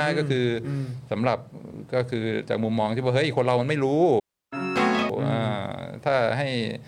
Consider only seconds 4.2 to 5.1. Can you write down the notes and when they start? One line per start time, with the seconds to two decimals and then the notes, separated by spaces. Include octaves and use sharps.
4.52 C#3 F#3 E6
4.76 A3 B3 C4 F#4 G#4 C#5 G#5
4.95 D#5 E5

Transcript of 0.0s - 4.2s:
ก็คืออสำหรับก็คือจากมุมมองที่ว่าเฮ้ยคนเรามันไม่รู้